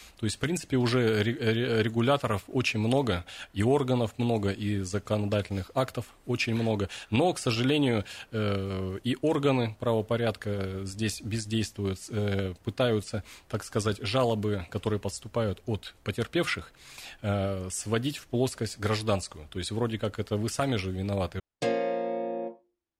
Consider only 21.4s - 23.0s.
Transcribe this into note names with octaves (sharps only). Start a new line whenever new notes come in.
F3 A#3 C#4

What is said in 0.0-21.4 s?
То есть, в принципе, уже регуляторов очень много, и органов много, и законодательных актов очень много. Но, к сожалению, э, и органы правопорядка здесь бездействуют, э, пытаются, так сказать, жалобы, которые поступают от потерпевших, э, сводить в плоскость гражданскую. То есть, вроде как это вы сами же виноваты,